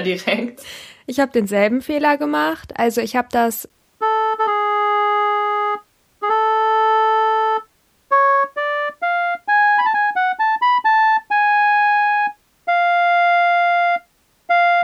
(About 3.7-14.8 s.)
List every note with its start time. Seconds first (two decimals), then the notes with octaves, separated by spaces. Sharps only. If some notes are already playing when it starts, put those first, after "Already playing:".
4.01 A4
4.39 A4
4.47 G#4
6.22 G#4
6.29 A4
8.11 C#5
8.57 D5
9.02 F5
9.48 G#5
9.78 B5
9.85 A5
9.94 G#5
10.16 F#5
10.39 A5
10.62 B5
10.85 A5
11.31 G#5
12.68 F5
14.50 F5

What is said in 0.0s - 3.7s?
direkt. Ich habe denselben Fehler gemacht. Also ich habe das